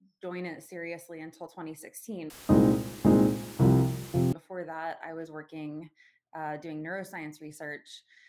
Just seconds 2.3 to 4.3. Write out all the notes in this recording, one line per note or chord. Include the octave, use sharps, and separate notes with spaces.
C2 A#2 G#3 C4 D#4
C2 A#2 G#3 C4 D#4
C2 C3 F3
C3 F3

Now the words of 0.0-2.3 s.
join it seriously until 2016.